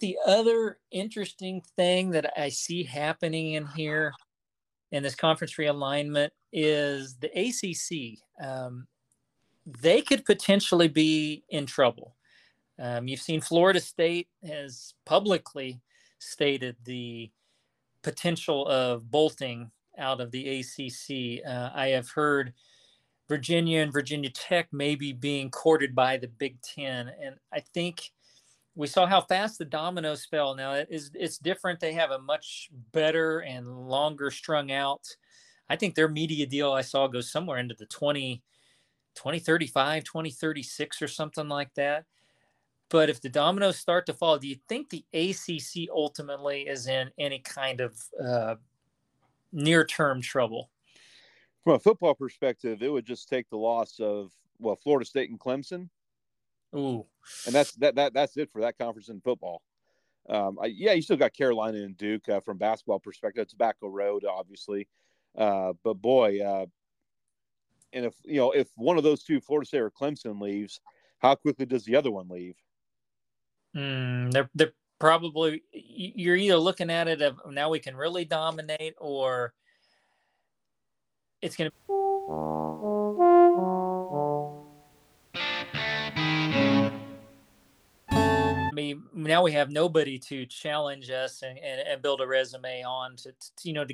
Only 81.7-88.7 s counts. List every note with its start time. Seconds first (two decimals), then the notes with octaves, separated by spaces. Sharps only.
81.89 G4
82.29 D#2
82.82 G#3
83.18 F4
83.57 F#3
84.11 D3
85.36 F3 D4
85.74 D2 A3
86.16 D#3 E4 G#4
86.52 A2 C#3 G#3 C#4
88.11 F#2 D3 A3 C4 C#4 A5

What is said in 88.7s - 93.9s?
to be now we have nobody to challenge us and, and, and build a resume on to, to, you know to